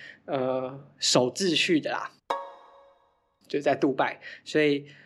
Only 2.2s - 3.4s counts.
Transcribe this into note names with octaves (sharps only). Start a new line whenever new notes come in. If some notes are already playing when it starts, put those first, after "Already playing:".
C#5 A#5